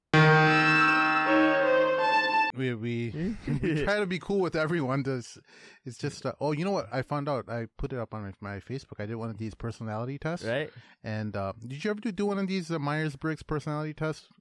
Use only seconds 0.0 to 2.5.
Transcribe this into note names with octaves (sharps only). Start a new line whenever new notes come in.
D#3
E6
D#4 C#5
C5
A5